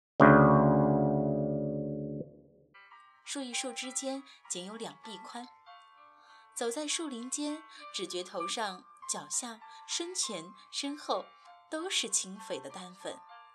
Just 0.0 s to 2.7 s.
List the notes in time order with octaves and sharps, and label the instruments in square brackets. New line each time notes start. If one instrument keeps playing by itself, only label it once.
[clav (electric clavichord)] D2 C#3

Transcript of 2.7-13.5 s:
树与树之间仅有两臂宽。走在树林间，只觉头上、脚下、身前、身后都是清绯的丹粉，